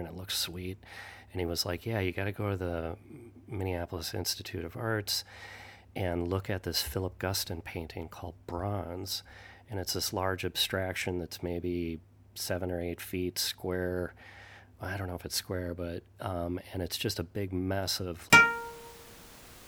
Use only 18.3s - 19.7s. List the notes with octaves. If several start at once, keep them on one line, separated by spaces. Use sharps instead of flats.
A#4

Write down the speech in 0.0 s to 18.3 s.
and it looked sweet. And he was like, "Yeah, you got to go to the Minneapolis Institute of Arts and look at this Philip Guston painting called Bronze, and it's this large abstraction that's maybe seven or eight feet square." I don't know if it's square, but um, and it's just a big mess of